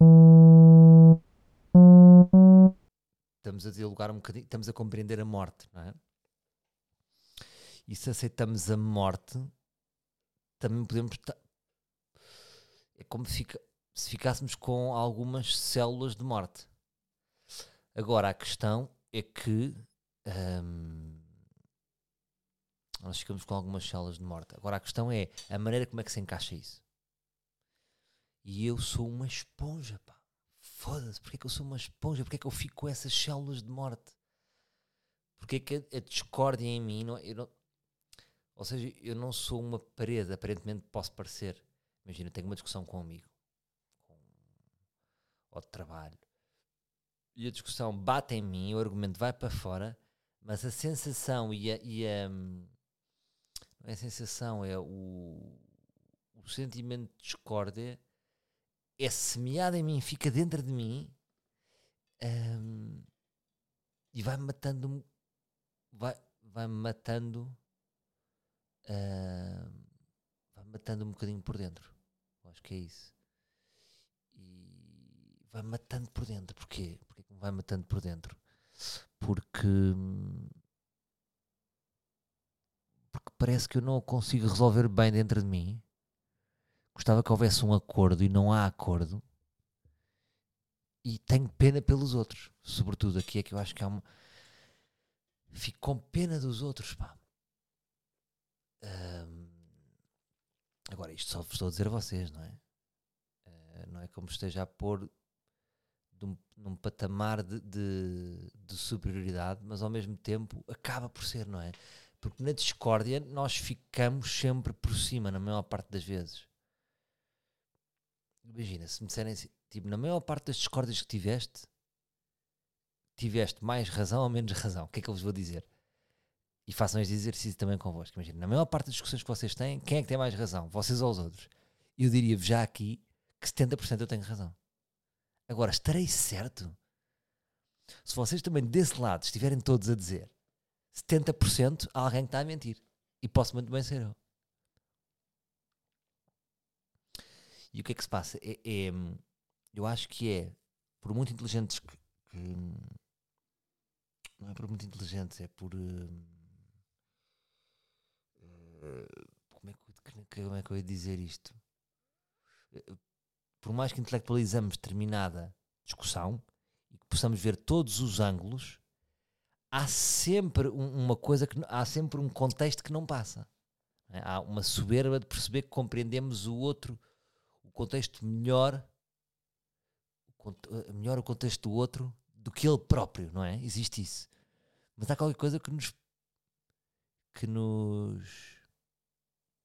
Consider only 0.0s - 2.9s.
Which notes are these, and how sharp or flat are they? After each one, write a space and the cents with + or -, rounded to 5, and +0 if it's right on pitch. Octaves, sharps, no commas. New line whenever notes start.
E3 -20
F3 +40
F#3 +25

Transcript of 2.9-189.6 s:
estamos a dialogar um bocadinho, estamos a compreender a morte, não é? E se aceitamos a morte, também podemos. É como fica, se ficássemos com algumas células de morte. Agora, a questão é que. Um, nós ficamos com algumas células de morte. Agora, a questão é a maneira como é que se encaixa isso. E eu sou uma esponja, pá foda-se, porque é que eu sou uma esponja? Porque é que eu fico com essas células de morte? Porque é que a, a discórdia em mim, não, eu não, ou seja, eu não sou uma parede, aparentemente posso parecer. Imagina, tenho uma discussão com um amigo, com, ou de trabalho, e a discussão bate em mim, o argumento vai para fora, mas a sensação e a, e a não é a sensação, é o, o sentimento de discórdia é semeada em mim, fica dentro de mim um, e vai matando vai, vai matando uh, vai matando um bocadinho por dentro acho que é isso e vai matando por dentro porquê? porque vai matando por dentro porque, porque parece que eu não consigo resolver bem dentro de mim. Gostava que houvesse um acordo e não há acordo. E tenho pena pelos outros, sobretudo aqui é que eu acho que há uma. Fico com pena dos outros, pá. Um, agora, isto só estou a dizer a vocês, não é? Uh, não é como esteja a pôr num, num patamar de, de, de, superioridade, mas ao mesmo tempo acaba por ser, não é? Porque na discórdia nós ficamos sempre por cima, na maior parte das vezes. Imagina, se me disserem assim, tipo, na maior parte das discórdias que tiveste, tiveste mais razão ou menos razão. O que é que eu vos vou dizer? E façam este exercício também convosco. Imagina, na maior parte das discussões que vocês têm, quem é que tem mais razão? Vocês ou os outros? Eu diria-vos já aqui que 70% eu tenho razão. Agora, estarei certo? Se vocês também desse lado estiverem todos a dizer 70% há alguém que está a mentir. E posso muito bem ser eu. E o que é que se passa? É, é eu acho que é, por muito inteligentes que, que, Não é por muito inteligentes, é por. Uh, como, é que, como é que eu ia dizer isto? Uh, por mais que intelectualizamos determinada discussão e que possamos ver todos os ângulos, há sempre um, uma coisa que há sempre um contexto que não passa. É? Há uma soberba de perceber que compreendemos o outro, contexto melhor, o, melhor o contexto do outro do que ele próprio, não é? Existe isso. Mas há qualquer coisa que nos que nos